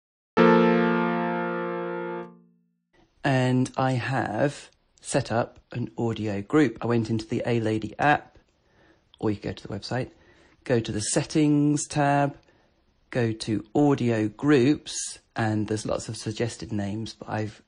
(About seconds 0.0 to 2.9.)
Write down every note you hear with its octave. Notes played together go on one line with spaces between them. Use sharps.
F3 A#3 A4